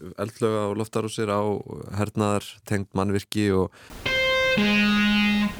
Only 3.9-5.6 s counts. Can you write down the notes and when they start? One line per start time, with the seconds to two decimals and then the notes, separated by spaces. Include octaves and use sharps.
4.07 C5
4.58 G#3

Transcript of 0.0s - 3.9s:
eldlöga og loftarásir á hernaðar tengt mannvirki og